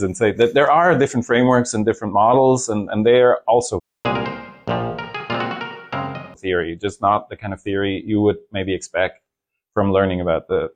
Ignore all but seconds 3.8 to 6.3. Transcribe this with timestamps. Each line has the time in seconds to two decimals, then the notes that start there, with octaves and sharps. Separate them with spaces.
4.05 C2 A#2 G#3 G#4
4.15 A#4
4.26 C5
4.68 A#1 A#2 F3
4.99 A#4
5.15 G#4
5.30 A#2 G#3 C4 F4
5.40 F#4
5.51 F#4
5.61 A#4
5.92 F#2 C#3 G#3 C4 A#4
6.15 D#5